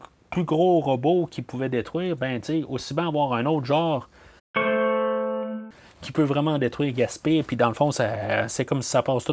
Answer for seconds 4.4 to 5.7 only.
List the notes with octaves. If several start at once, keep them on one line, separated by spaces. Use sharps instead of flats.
A3 C5 C#6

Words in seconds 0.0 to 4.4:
plus gros robot qui pouvait détruire, ben, tu aussi bien avoir un autre genre